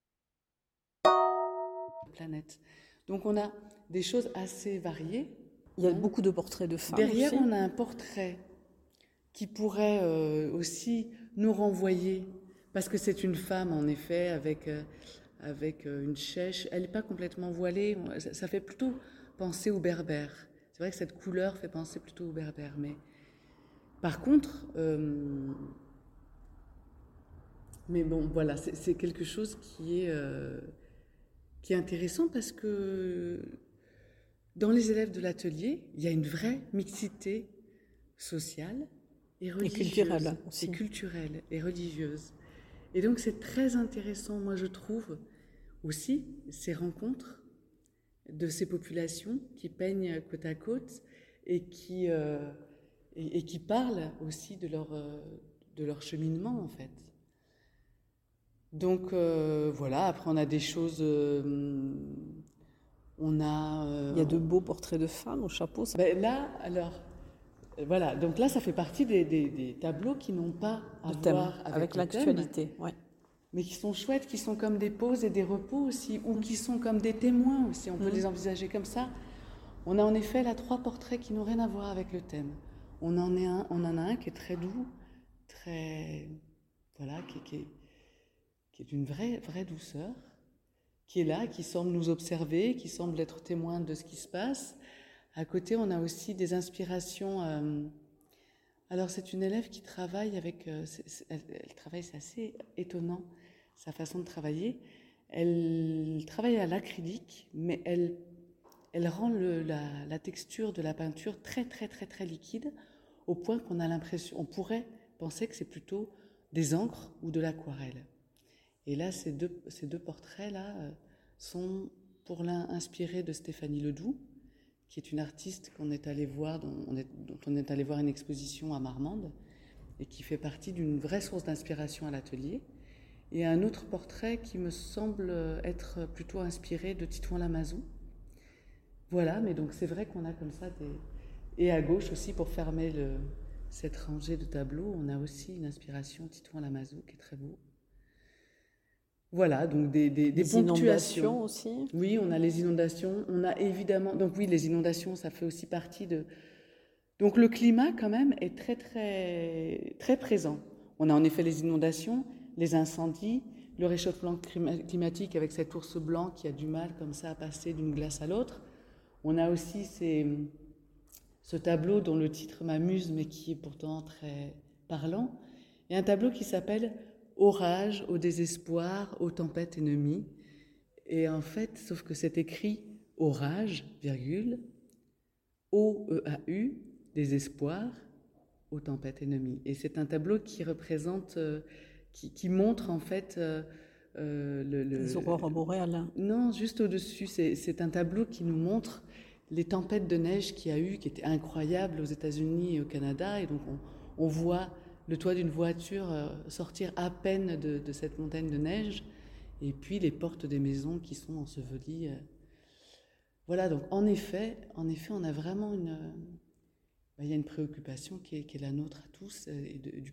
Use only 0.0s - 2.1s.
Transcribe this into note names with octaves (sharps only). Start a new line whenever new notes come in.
F#4 D#5 E5 A#5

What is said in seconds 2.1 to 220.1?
planète. Donc on a des choses assez variées. Il y a beaucoup de portraits de femmes Derrière, aussi. on a un portrait qui pourrait euh, aussi nous renvoyer, parce que c'est une femme en effet avec euh, avec une chèche. Elle n'est pas complètement voilée, ça fait plutôt penser aux berbères. C'est vrai que cette couleur fait penser plutôt aux berbères, mais par contre, mais bon, voilà, c'est quelque chose qui est, euh, qui est intéressant parce que dans les élèves de l'atelier, il y a une vraie mixité sociale et religieuse. Et culturelle aussi. Et culturelle et religieuse. Et donc c'est très intéressant, moi je trouve, aussi ces rencontres de ces populations qui peignent côte à côte et qui, euh, et, qui parlent aussi de leur, euh, de leur cheminement en fait. Donc euh, voilà, après on a des choses. Euh, on a. Euh, Il y a de beaux portraits de femmes au chapeau. Ça... Ben là, alors. Voilà, donc là, ça fait partie des, tableaux qui n'ont pas à voir avec, l'actualité, ouais. mais qui sont chouettes, qui sont comme des pauses et des repos aussi, ou qui sont comme des témoins aussi. On peut mm. les envisager comme ça. On a en effet là trois portraits qui n'ont rien à voir avec le thème. On en, est un, on en a un qui est très doux, très voilà, qui, qui est qui est d'une vraie, vraie douceur, qui est là, qui semble nous observer, qui semble être témoin de ce qui se passe. À côté, on a aussi des inspirations. Euh, alors, c'est une élève qui travaille avec. Euh, elle, travaille, c'est assez étonnant, sa façon de travailler. Elle travaille à l'acrylique, mais elle, elle rend le, la, la, texture de la peinture très, très, très, très liquide, au point qu'on a l'impression, on pourrait penser que c'est plutôt des encres ou de l'aquarelle. Et là, ces deux, portraits-là euh, sont pour l'un inspirés de Stéphanie Ledoux, qui est une artiste qu'on est allé voir, dont on est, allé voir une exposition à Marmande, et qui fait partie d'une vraie source d'inspiration à l'atelier. Et un autre portrait qui me semble être plutôt inspiré de Titouan Lamazou. Voilà, mais donc c'est vrai qu'on a comme ça des... Et à gauche aussi, pour fermer cette rangée de tableaux, on a aussi une inspiration Titouan Lamazou qui est très beau. Voilà, donc des, des, des inondations aussi. Oui, on a les inondations. On a évidemment, donc oui, les inondations, ça fait aussi partie de. Donc le climat, quand même, est très très très présent. On a en effet les inondations, les incendies, le réchauffement climatique avec cet ours blanc qui a du mal comme ça à passer d'une glace à l'autre. On a aussi ces, ce tableau dont le titre m'amuse, mais qui est pourtant très parlant. Et un tableau qui s'appelle orage, au désespoir, aux tempêtes ennemies. Et en fait, sauf que c'est écrit orage, virgule, O-E-A-U, désespoir, aux tempêtes ennemies. Et c'est un tableau qui représente, euh, qui, montre en fait euh, euh, le, les aurores boréales. Non, juste au-dessus. C'est un tableau qui nous montre les tempêtes de neige qu'il y a eu, qui étaient incroyables aux États-Unis et au Canada. Et donc on, on voit le toit d'une voiture euh, sortir à peine de, cette montagne de neige, et puis les portes des maisons qui sont ensevelies. Euh. Voilà, donc en effet, on a vraiment une, bah, il y a une préoccupation qui est, la nôtre à tous euh, et du